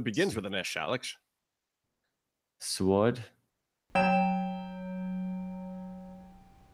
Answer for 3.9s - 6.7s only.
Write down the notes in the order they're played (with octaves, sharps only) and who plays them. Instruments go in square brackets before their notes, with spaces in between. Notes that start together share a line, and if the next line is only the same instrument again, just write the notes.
[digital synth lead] F#3 [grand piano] G5 E7